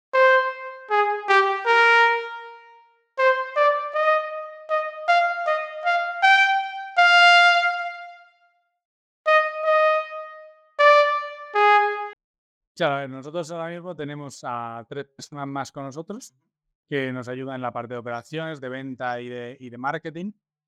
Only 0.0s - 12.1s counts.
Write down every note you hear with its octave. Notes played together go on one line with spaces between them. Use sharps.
C5
G#4
G4
A#4
C5
D5
D#5
D#5
F5
D#5
F5
G5
F5
D#5
D#5
D5
G#4